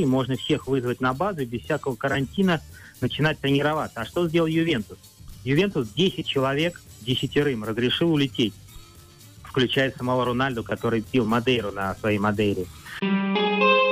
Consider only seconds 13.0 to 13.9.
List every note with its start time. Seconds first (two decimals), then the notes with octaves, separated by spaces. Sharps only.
13.02 G3
13.35 G#4
13.61 C5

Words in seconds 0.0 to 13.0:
можно всех вызвать на базу без всякого карантина начинать тренироваться. А что сделал Ювентус? Ювентус 10 человек, десятерым разрешил улететь, включая самого Рональду, который пил Мадейру на своей Мадейре.